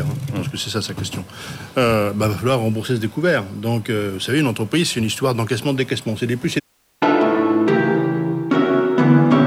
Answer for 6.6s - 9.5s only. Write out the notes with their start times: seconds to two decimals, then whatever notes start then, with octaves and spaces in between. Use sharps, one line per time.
7.02 D4 D#4 F4 A4 B4 E5
7.21 A2
7.68 C#3 E3 G4 A#4
8.51 C#4 F#4 A#4 E5
8.98 D3 E3 B3
9.31 A#2 G#3 C#4 G4 C#5 E5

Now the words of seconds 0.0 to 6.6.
hein. Je pense que c'est ça sa question. Bah, va falloir rembourser ce découvert. Donc vous savez une entreprise c'est une histoire d'encaissement de décaissement, c'est des plus et